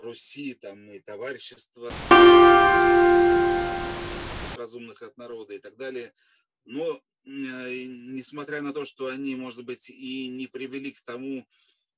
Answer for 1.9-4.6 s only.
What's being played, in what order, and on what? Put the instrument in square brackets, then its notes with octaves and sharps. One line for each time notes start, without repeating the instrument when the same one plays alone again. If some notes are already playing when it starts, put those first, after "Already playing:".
[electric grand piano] F4 [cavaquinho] G4 D6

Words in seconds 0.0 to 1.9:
Руси, там и товарищество